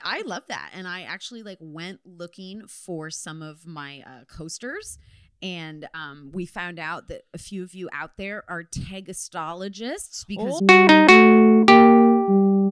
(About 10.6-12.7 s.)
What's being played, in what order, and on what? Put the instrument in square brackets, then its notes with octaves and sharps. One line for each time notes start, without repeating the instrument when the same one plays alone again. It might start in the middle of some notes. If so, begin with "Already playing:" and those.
Already playing: [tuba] G3
[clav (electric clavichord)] F#4
D#4
[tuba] A3 [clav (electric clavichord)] F#4
[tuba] A#3 [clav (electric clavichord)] G4
[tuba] G3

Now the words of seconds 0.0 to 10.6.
I love that. And I actually like went looking for some of my uh, coasters. And um, we found out that a few of you out there are tegestologists because